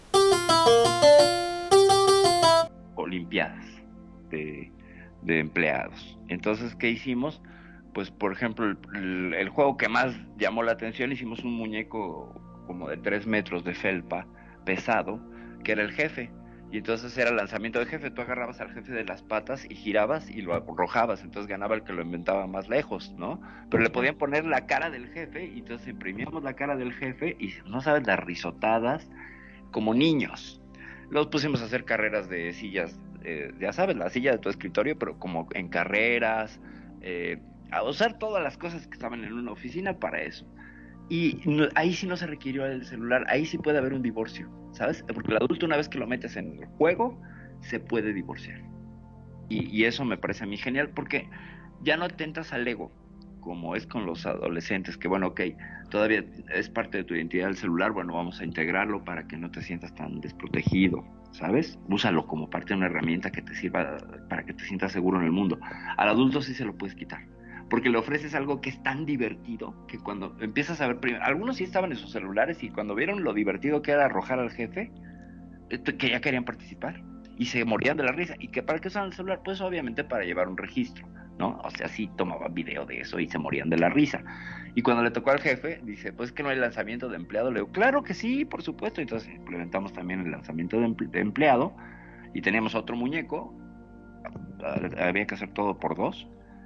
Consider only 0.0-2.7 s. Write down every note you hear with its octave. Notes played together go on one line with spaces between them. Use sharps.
G4
F4
E4
A#3
F4
D4
F4
G4
G4
G4
F4
E4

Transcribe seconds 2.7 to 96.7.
Olimpiadas de, empleados. Entonces, ¿qué hicimos? Pues, por ejemplo, el, juego que más llamó la atención, hicimos un muñeco como de tres metros de felpa, pesado, que era el jefe. Y entonces era lanzamiento del jefe. Tú agarrabas al jefe de las patas y girabas y lo arrojabas. Entonces ganaba el que lo inventaba más lejos, ¿no? Pero le podían poner la cara del jefe y entonces imprimíamos la cara del jefe y no sabes las risotadas como niños, los pusimos a hacer carreras de sillas, eh, ya sabes, la silla de tu escritorio, pero como en carreras, eh, a usar todas las cosas que estaban en una oficina para eso. Y ahí sí no se requirió el celular, ahí sí puede haber un divorcio, ¿sabes? Porque el adulto una vez que lo metes en el juego, se puede divorciar. Y, y eso me parece a mí genial porque ya no atentas al ego, como es con los adolescentes, que bueno, ok, todavía es parte de tu identidad el celular, bueno, vamos a integrarlo para que no te sientas tan desprotegido, ¿sabes? Úsalo como parte de una herramienta que te sirva para que te sientas seguro en el mundo. Al adulto sí se lo puedes quitar, porque le ofreces algo que es tan divertido que cuando empiezas a ver, primero, algunos sí estaban en sus celulares y cuando vieron lo divertido que era arrojar al jefe, eh, que ya querían participar y se morían de la risa. ¿Y que para qué usan el celular? Pues obviamente para llevar un registro ¿no? O sea, sí tomaban video de eso y se morían de la risa. Y cuando le tocó al jefe, dice, pues que no hay lanzamiento de empleado. Le digo, claro que sí, por supuesto. Entonces implementamos también el lanzamiento de, empleado y teníamos otro muñeco. Había que hacer todo por dos.